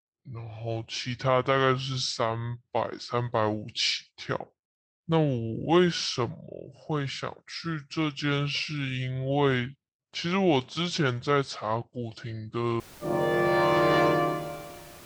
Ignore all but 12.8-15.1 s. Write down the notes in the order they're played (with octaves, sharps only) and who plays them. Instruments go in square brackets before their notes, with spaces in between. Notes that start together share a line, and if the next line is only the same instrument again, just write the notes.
[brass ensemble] F#1 D#3 F4 D5